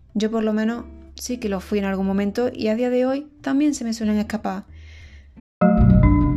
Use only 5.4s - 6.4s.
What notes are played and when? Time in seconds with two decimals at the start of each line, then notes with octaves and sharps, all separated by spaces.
5.61 F#3 A3
5.77 B1 G2
5.90 G1 C2
6.03 D4
6.21 F#2 C#3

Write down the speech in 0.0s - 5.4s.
Yo por lo menos sí que lo fui en algún momento y a día de hoy también se me suelen escapar.